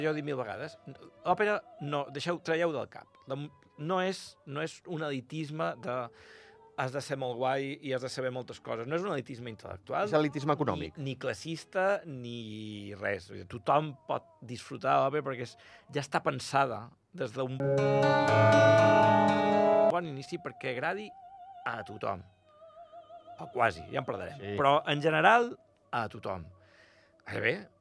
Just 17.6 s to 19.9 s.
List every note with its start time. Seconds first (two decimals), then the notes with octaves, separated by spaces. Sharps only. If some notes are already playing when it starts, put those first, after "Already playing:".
Already playing: C#3
17.78 G#3
18.02 D4
18.28 A2
18.52 D4
18.78 G#3
19.03 G#3
19.28 G#3
19.52 E4